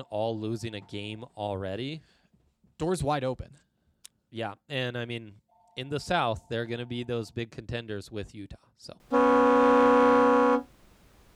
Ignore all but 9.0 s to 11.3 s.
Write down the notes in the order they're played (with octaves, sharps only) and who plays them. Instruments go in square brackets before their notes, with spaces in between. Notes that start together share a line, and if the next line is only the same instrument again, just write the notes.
[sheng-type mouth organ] B3 C#4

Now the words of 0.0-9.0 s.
all losing a game already. Doors wide open. Yeah. And I mean, in the South, they're going to be those big contenders with Utah. So,